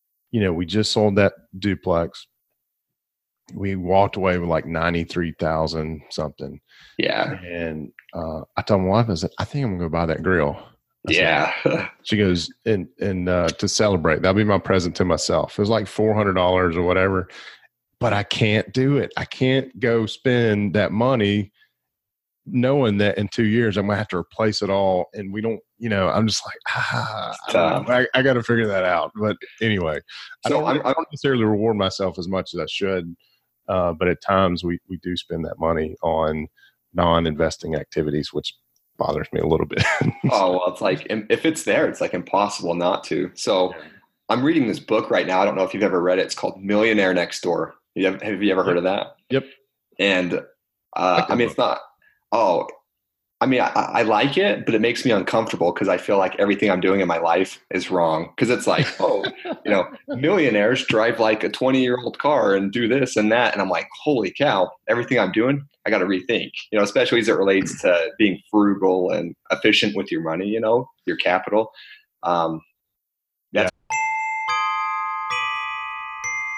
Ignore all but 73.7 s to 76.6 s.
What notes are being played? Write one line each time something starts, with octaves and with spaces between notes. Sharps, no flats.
A5 C7 E7
C6 D#6 G#6 D7
D6 B6 D7 D#7 F#7
C7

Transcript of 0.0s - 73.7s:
you know, we just sold that duplex. We walked away with like ninety three thousand something, Yeah. and uh, I told my wife, I said, "I think I'm going to go buy that grill." I said- Yeah. she goes, "And and uh, to celebrate, that'll be my present to myself." It was like four hundred dollars or whatever, but I can't do it. I can't go spend that money knowing that in two years I'm gonna have to replace it all, and we don't. You know, I'm just like, ah, I, don't Tough. know. I, I got to figure that out. But anyway, I don't, I'm- I don't necessarily reward myself as much as I should, uh, but at times we we do spend that money on non-investing activities, which bothers me a little bit. oh well it's like if it's there it's like impossible not to. So i'm reading this book right now. I don't know if you've ever read it. It's called millionaire next door. You have, you ever heard of that? Yep. and uh, the i mean it's not oh i mean I, I like it but it makes me uncomfortable because i feel like everything i'm doing in my life is wrong. Because it's like oh you know millionaires drive like a 20 year old car and do this and that and i'm like holy cow everything i'm doing i got to rethink. You know especially as it relates to being frugal and efficient with your money you know your capital. Um, that's